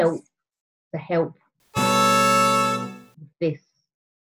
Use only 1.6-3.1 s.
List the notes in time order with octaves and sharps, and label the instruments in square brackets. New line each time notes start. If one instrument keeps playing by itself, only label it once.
[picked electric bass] B2 G3 B3 [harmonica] A4 C#5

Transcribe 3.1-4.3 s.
this